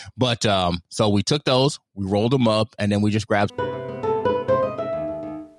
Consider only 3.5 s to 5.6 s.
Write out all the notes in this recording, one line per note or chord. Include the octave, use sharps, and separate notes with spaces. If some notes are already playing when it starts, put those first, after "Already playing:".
Already playing: B3
C3 B4
C3
B3
C3 A4
C3
B4
B3
C3 C5
C3 D#5
C3 E5
D#2
D#2
D#2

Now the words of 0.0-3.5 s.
But um, so we took those, we rolled them up, and then we just grabbed